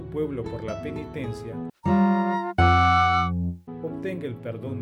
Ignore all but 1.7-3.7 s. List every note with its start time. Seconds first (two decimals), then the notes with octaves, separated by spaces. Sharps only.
1.85 F#3 G3 F4 A#5
2.59 F2 F#5 G#5 D6 E6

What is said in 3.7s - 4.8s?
obtenga el perdón